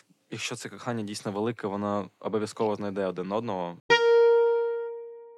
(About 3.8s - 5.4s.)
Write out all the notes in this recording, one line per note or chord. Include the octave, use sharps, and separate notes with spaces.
A#4